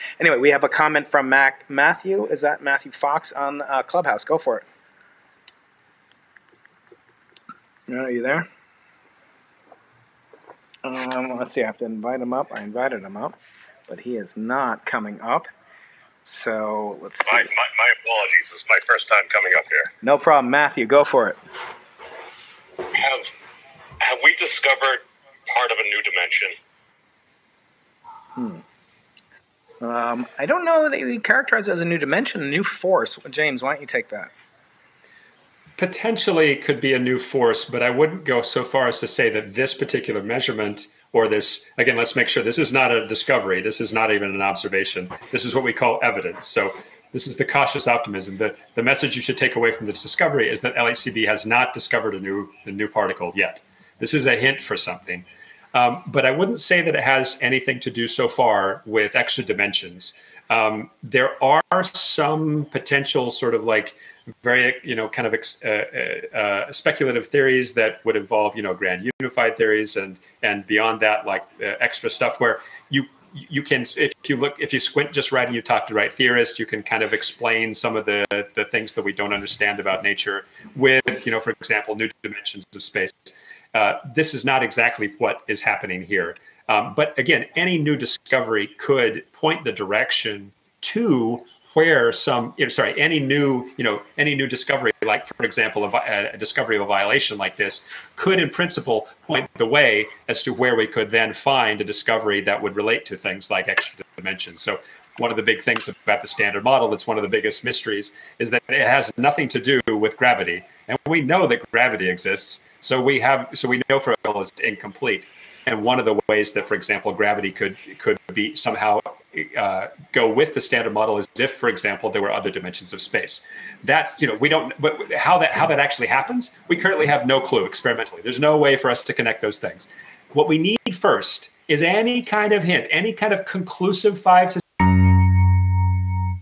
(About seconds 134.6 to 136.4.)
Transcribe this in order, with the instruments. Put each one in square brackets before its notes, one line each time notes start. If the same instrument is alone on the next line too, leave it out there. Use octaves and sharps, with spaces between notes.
[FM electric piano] F#2 A#5 C#7